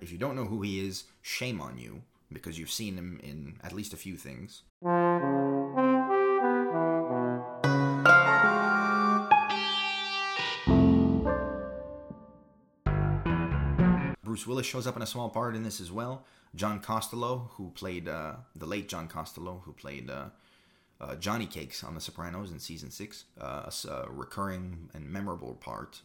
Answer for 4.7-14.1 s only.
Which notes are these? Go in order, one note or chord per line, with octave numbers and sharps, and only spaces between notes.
F3
C#3
C4
G4
B3
E3
B2
C#3 F#4 B4
F3 F5 F6
A3 C#4 A4 A#5
G#3 F#4 G4 D6
G#5
G4
A#4 B4
C2 F2 A3
D4 C5 D5
G1
E2 E3
C#2
A#1 F3 F#3 A#3
C#3